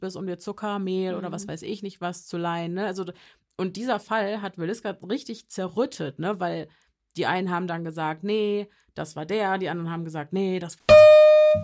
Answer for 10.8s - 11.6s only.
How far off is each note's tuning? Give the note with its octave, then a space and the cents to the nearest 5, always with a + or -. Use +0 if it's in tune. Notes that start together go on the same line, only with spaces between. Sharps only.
D#5 -30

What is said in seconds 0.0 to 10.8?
bist, um dir Zucker, Mehl oder Mhm. was weiß ich nicht was zu leihen. Ne? Also, und dieser Fall hat Williska richtig zerrüttet, ne? weil die einen haben dann gesagt, nee, das war der, die anderen haben gesagt, nee, das